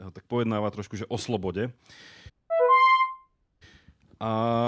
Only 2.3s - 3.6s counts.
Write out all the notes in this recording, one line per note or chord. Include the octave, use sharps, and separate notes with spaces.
E5
B4
C6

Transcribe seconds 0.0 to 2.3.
tak pojednáva trošku že o slobode.